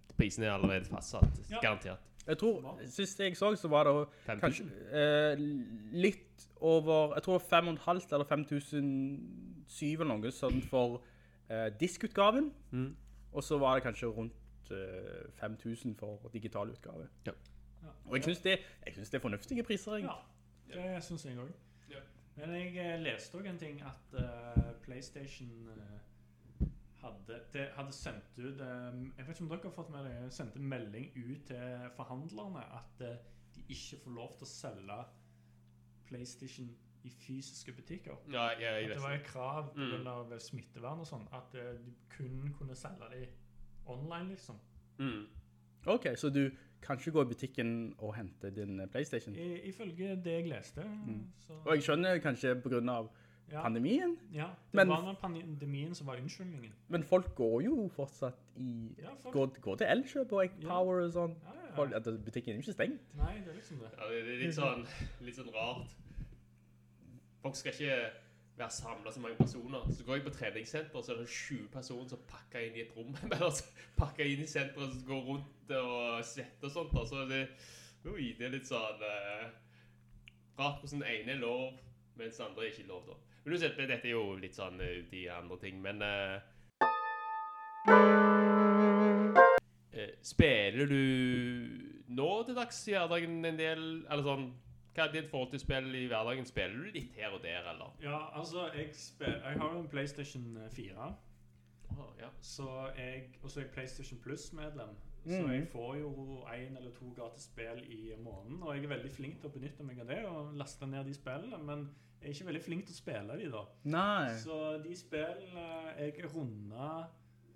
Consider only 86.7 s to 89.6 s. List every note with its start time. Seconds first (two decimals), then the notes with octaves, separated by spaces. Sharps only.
86.81 A5 D#6
87.88 G#3 A4 B4 D5
89.36 A#4 C5 F5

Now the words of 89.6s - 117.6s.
eh, spiller du nå til dags i hverdagen en del? Eller sånn Hva er ditt forhold til spill i hverdagen? Spiller du litt her og der, eller? Ja, altså, jeg, spiller, jeg har jo en PlayStation 4. Oh, ja. Så jeg, og så er jeg PlayStation Plus-medlem. Så Mhm. jeg får jo én eller to gratis spill i måneden. Og jeg er veldig flink til å benytte meg av det og laste ned de spillene. Men jeg er ikke veldig flink til å spille de, da. Nei. Så de spillene jeg runda